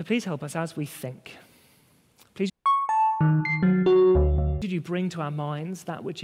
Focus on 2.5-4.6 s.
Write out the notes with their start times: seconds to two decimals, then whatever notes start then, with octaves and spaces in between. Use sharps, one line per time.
2.66 C#6
2.89 A5
3.21 D#3
3.45 C7
3.63 F#3
3.86 F#4
4.15 D2
4.38 D2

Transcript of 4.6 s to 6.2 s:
would you bring to our minds that which